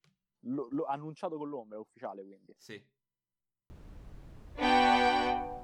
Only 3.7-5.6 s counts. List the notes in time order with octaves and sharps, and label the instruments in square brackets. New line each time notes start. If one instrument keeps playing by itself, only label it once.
[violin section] B3 D4 F#4 F#5 G5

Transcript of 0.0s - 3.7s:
Lo- lo- annunciato con l'ombra è ufficiale quindi Sì.